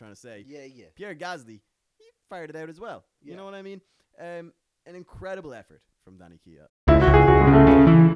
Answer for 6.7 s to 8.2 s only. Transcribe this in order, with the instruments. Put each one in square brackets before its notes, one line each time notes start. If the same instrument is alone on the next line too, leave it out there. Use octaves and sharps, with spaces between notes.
[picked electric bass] C#2 [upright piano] E4
[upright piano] F#4
[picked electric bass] C#2
[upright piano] G#4
[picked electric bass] C#2 [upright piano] F#4
[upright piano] G#3
[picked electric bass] C#3
[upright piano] A3
[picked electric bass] C#3
E3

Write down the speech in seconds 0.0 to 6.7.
trying to say. Yeah, yeah. Pierre Gasly, fired it out as well. You Yeah. know what I mean? Um, an incredible effort from Danny Kvyat.